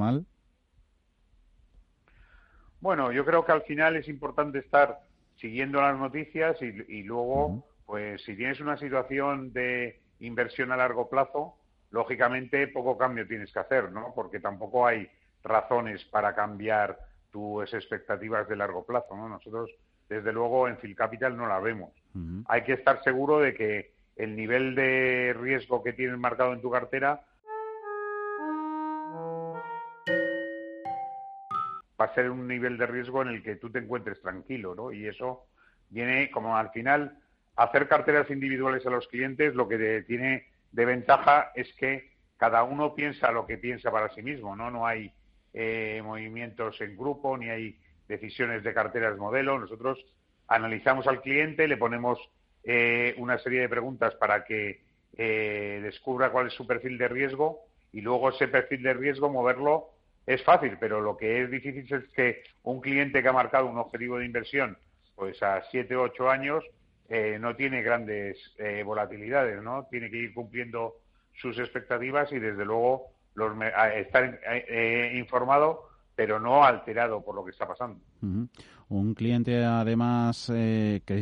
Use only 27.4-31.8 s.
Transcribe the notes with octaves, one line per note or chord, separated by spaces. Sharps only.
A4
G#4
D#4
E3
A#4
E4 C5 C#5 A#6 F#7
G5
D#6 E6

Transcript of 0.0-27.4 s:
mal. Bueno, yo creo que al final es importante estar siguiendo las noticias y, luego, pues si tienes una situación de inversión a largo plazo, lógicamente poco cambio tienes que hacer, ¿no? Porque tampoco hay razones para cambiar tus expectativas de largo plazo, ¿no? Nosotros, desde luego, en Phil Capital no la vemos. Hay que estar seguro de que el nivel de riesgo que tienes marcado en tu cartera